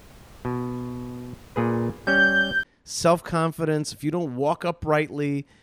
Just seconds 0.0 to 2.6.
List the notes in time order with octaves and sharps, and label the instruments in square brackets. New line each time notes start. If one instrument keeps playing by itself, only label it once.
[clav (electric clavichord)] B2
A#2 G#4 B4
[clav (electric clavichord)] G3 C#4 [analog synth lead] G6